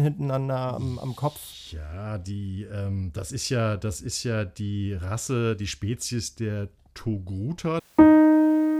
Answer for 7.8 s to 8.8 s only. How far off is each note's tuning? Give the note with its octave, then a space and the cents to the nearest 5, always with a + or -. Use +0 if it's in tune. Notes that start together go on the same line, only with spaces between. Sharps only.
D#4 -5